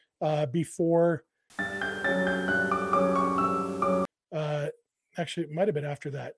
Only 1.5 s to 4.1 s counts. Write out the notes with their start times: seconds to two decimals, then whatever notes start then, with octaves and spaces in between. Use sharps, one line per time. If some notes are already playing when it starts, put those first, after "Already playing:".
1.59 G2 A6
1.81 G6
2.04 F#3 C#4 A6
2.27 G6
2.48 G2 F#6
2.71 D6
2.93 F#3 C#4 D6
3.15 C#6
3.38 G2 E6
3.82 F#3 C#4 D6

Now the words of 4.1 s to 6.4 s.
uh, actually, it might have been after that.